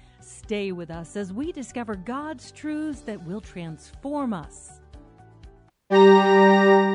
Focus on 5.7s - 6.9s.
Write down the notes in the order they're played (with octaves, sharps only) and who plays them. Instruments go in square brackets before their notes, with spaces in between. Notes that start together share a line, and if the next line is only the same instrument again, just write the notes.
[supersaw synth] G3 G4 A#5 A#6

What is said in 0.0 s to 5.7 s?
Stay with us as we discover God's truths that will transform us.